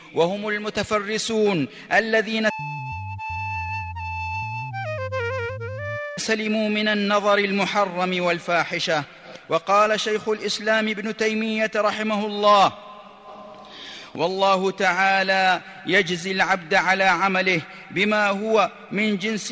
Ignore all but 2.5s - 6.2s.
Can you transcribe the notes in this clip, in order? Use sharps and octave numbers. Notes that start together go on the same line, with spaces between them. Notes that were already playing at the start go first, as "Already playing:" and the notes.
Already playing: A5
D3
C3
F2
G2
A5
F2
G2
F2
G2
F2
A#5
A5
G2
A2
A#2
C3
A#2 G5
A2 D#5
G2 C5
C5
A#4
C5
A#4
G2 C5
A2 A#4
G2
C5
A2
G2 D5
A2